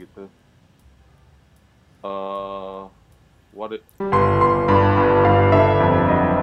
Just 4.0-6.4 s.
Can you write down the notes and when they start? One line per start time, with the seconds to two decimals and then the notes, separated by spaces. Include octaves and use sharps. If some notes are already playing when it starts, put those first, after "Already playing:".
Already playing: G3
4.12 G1 C6
4.41 G1 C6
4.68 G2 B5
4.97 G1
5.25 G2 F5
5.52 D3 E5
5.80 F2
6.08 F#3 D#5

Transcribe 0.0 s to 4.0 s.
gitu. Eh what